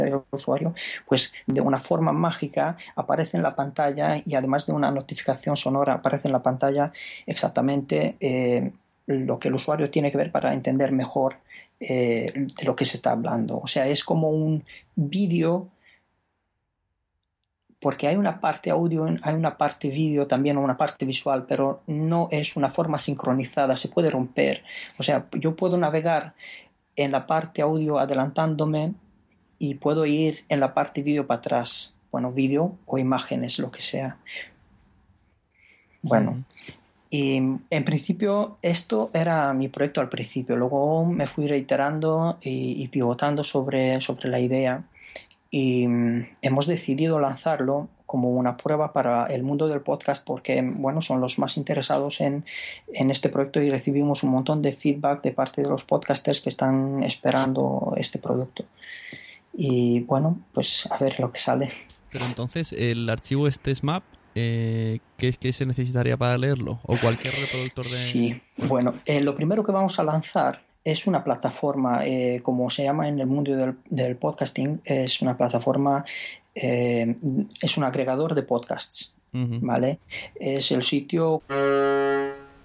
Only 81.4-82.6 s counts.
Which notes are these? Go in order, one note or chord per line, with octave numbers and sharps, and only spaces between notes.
C#3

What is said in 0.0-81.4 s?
del usuario, pues de una forma mágica aparece en la pantalla y además de una notificación sonora aparece en la pantalla exactamente eh, lo que el usuario tiene que ver para entender mejor eh, de lo que se está hablando. O sea, es como un vídeo porque hay una parte audio, hay una parte vídeo, también una parte visual, pero no es una forma sincronizada, se puede romper. O sea, yo puedo navegar en la parte audio adelantándome y puedo ir en la parte vídeo para atrás. Bueno, vídeo o imágenes, lo que sea. Bueno, y en principio esto era mi proyecto al principio, luego me fui reiterando y, y pivotando sobre, sobre la idea y mm, hemos decidido lanzarlo como una prueba para el mundo del podcast porque bueno son los más interesados en, este proyecto y recibimos un montón de feedback de parte de los podcasters que están esperando este producto y bueno pues a ver lo que sale pero entonces el archivo este SMAP eh, ¿qué, ¿qué, se necesitaría para leerlo? ¿O cualquier reproductor de...? Sí, bueno, eh, lo primero que vamos a lanzar es una plataforma, eh, como se llama en el mundo del, podcasting, es una plataforma, eh, es un agregador de podcasts, ¿vale? Es el sitio